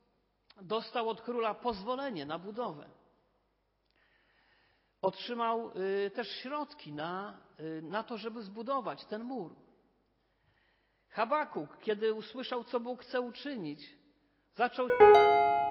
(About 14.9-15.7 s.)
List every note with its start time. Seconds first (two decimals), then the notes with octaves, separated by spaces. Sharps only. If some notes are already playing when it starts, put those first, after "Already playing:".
Already playing: B4
15.00 G#4
15.15 F5